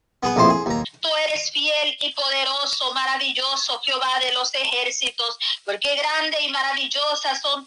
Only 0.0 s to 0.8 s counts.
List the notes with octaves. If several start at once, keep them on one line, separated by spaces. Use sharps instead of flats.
B3 G#4 B4
A#1 F2 A2 C5 A5 C6
G#4
D#2 A#5